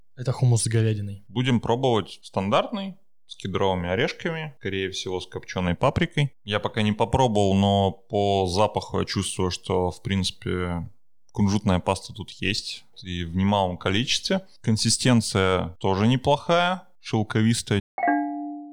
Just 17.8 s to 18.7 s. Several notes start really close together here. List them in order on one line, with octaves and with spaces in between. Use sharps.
G5 F5 D4